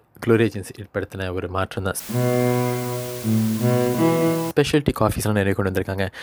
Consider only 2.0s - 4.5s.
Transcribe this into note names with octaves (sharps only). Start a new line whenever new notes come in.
B2
A2
B2
E3